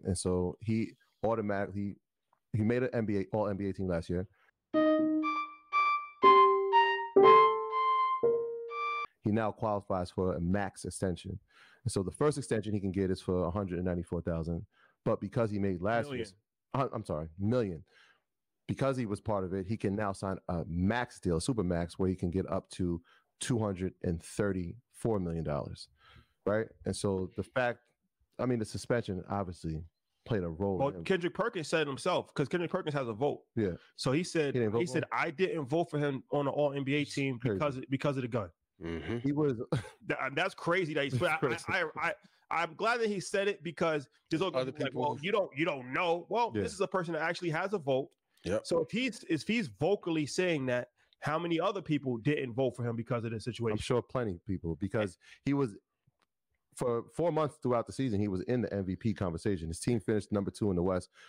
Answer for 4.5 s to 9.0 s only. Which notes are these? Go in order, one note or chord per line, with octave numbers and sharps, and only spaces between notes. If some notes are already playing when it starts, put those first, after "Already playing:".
D#4 D#5
D#4
D6
D6
G4 C6
A#5
G4
A4 C6
C6
A#4
D6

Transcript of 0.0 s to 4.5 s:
And so he automatically he made an NBA all NBA team last year.